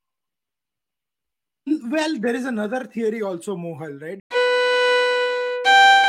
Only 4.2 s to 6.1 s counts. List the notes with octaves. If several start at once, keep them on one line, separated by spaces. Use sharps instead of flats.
B4
G5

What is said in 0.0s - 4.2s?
Well, there is another theory also, Mohal, right?